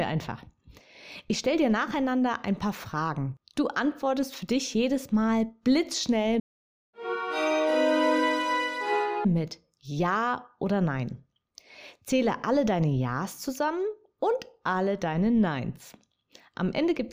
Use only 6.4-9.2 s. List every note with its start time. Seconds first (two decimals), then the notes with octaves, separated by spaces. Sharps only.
6.98 F#4 A#4
7.31 D#4 G4 D#6
7.66 C4 B4 B5
8.82 F4 G#4